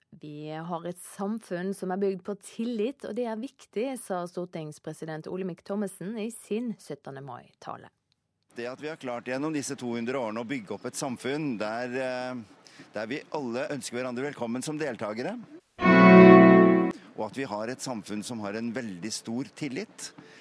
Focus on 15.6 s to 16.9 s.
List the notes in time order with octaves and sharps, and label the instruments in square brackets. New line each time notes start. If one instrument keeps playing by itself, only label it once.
[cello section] B2 F#3 A3 C4 E4 F#4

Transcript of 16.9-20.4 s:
og at vi har et samfunn som har en veldig stor tillit,